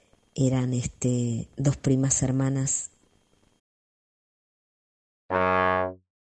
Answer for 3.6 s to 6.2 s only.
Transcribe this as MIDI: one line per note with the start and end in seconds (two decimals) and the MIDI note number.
5.30 5.87 42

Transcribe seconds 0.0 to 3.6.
eran este, dos primas hermanas